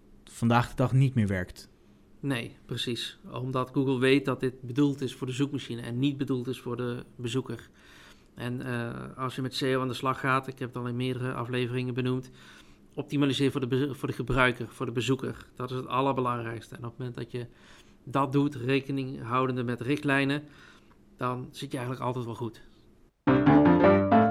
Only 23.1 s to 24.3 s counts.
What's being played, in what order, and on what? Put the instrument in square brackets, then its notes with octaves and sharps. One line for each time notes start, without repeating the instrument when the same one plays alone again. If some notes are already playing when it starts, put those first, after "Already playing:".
[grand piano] C2 C3 [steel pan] D4
[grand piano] D2 D3
[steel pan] D4
[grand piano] F2 F3
F3
[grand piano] G2 G3 [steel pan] D5
[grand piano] A2 A3 [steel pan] F5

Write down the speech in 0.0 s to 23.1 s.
vandaag de dag niet meer werkt. Nee, precies. Omdat Google weet dat dit bedoeld is voor de zoekmachine en niet bedoeld is voor de bezoeker. En uh, als je met SEO aan de slag gaat, ik heb het al in meerdere afleveringen benoemd, optimaliseer voor de, voor de gebruiker, voor de bezoeker. Dat is het allerbelangrijkste. En op het moment dat je dat doet, rekening houdende met richtlijnen, dan zit je eigenlijk altijd wel goed.